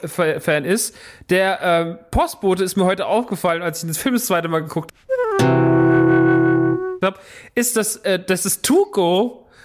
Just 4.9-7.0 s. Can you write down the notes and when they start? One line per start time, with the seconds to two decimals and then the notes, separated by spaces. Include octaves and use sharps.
5.10 C5
5.17 B4
5.24 A4
5.32 G4
5.39 C3 E3 F#4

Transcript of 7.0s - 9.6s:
habe, ist das, äh, das ist Tuco,